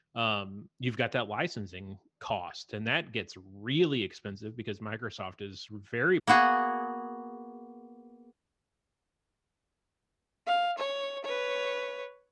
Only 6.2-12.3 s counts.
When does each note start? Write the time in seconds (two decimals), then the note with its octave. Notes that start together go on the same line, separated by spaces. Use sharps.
6.27 A#3 B3 F#4 G#4
10.47 F5
10.78 C#5
11.25 B4 C#5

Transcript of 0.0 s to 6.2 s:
Um, you've got that licensing cost and that gets really expensive because microsoft is very